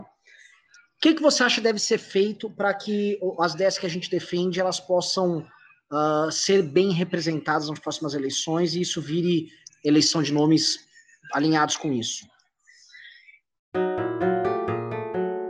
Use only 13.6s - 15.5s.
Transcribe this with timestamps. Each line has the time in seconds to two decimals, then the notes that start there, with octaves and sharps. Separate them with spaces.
13.74 F#3 D#4
13.98 A#2 E4
14.21 F#3 F4
14.44 A3 G4
14.68 A#2 G#4
14.91 A3
15.14 F#3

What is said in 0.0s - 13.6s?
O que, que você acha deve ser feito para que as ideias que a gente defende elas possam uh, ser bem representadas nas próximas eleições e isso vire eleição de nomes alinhados com isso?